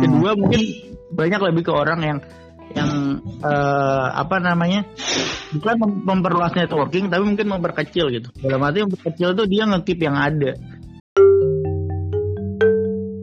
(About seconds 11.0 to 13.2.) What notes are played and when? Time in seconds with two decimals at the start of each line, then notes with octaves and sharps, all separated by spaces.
11.17 F#2 G4
11.41 D#3
11.65 F#2
11.89 F#2
12.13 G2 G#4
12.37 G3
12.61 G3 A4
12.85 G3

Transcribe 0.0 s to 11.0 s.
kedua mungkin banyak lebih ke orang yang yang eh, apa namanya bukan mem- memperluas networking tapi mungkin memperkecil gitu. Dalam arti memperkecil tuh dia ngekip yang ada.